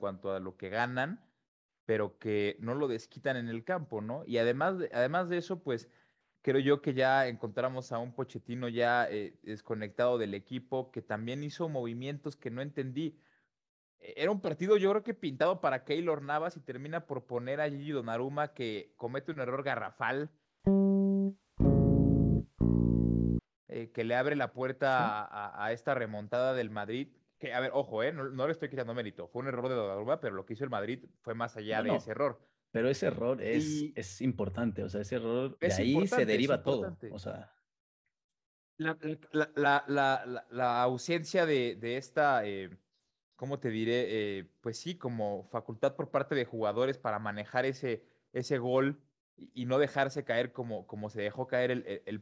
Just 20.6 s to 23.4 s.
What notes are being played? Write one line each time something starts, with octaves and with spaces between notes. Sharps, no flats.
G3
A1 F2 C#3
A#1